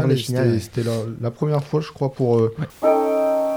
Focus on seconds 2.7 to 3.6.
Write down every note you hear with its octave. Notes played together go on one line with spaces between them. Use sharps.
C#4 D#4 A4 G5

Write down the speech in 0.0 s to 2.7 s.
Quart de et finale, c'était- ouais. C'était la, la première fois, je crois, pour, euh,